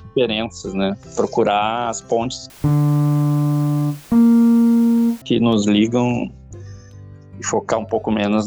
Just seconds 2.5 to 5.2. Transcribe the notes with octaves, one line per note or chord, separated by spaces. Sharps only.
D3
A#3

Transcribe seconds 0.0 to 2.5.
diferenças, né? Procurar as pontes